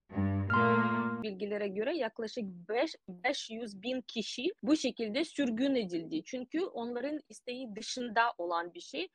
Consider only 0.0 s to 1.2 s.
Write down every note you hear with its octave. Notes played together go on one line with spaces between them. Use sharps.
G2
A#2 A3 A#3 C6 F6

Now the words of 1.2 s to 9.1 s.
bilgilere göre yaklaşık 5, 500 bin kişi bu şekilde sürgün edildi. Çünkü onların isteği dışında olan bir şey.